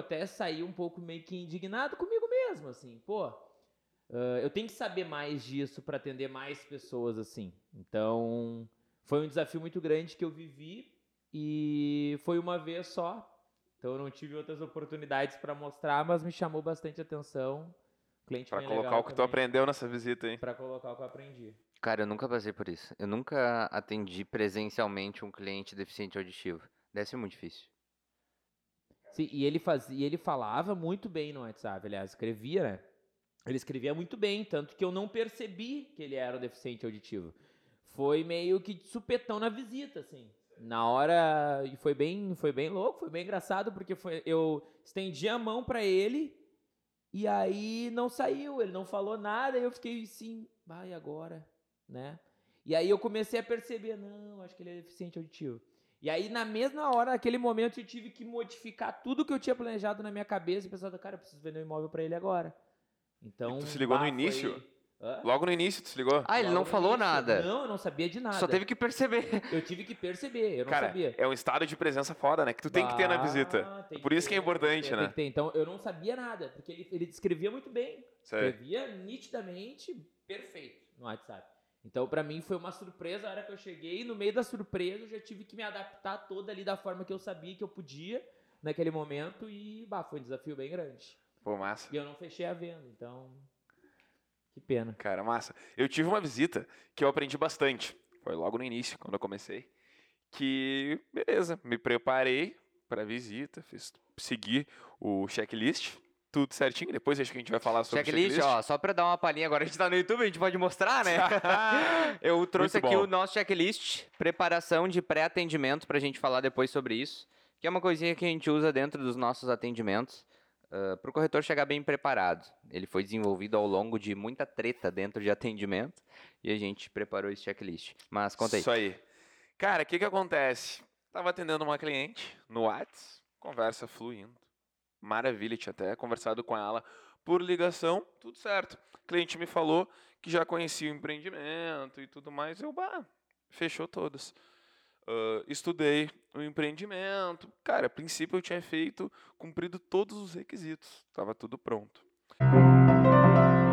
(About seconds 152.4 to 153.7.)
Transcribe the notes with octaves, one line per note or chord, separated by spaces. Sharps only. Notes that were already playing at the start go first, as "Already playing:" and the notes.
Already playing: C2 E5
C3 F3
C2 E5
C5
D5
C3 F3
E5